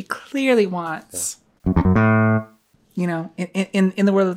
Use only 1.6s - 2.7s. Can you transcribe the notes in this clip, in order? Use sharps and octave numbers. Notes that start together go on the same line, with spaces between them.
F#2
E2
F#2
A2